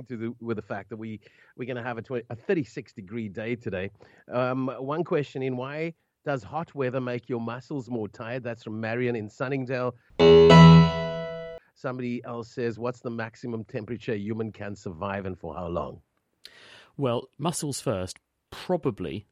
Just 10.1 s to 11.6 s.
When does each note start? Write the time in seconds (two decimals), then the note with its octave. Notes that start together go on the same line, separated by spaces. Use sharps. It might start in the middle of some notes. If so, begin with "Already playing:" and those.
10.20 E2
10.50 E2 B4 E5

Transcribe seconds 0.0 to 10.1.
to do with the fact that we we're going to have a, 20, a 36 degree day today. Um, one question in why does hot weather make your muscles more tired? That's from Marion in Sunningdale.